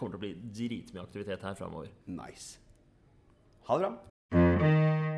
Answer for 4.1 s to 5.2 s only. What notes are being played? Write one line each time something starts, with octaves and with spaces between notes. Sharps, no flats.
F2
D#3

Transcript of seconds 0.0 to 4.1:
kommer til å bli dritmye aktivitet her framover. Nice. Ha det bra.